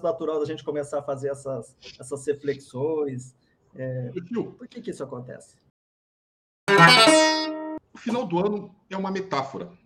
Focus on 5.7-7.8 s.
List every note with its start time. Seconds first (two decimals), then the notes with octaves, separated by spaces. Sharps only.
6.68 G3
6.78 E3
6.87 B3
6.97 A3
7.07 D#4